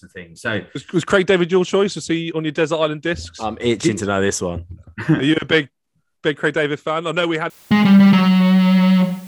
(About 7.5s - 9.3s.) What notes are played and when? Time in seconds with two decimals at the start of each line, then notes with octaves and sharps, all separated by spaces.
7.71 G#3
7.85 G3
8.00 G3
8.13 F#3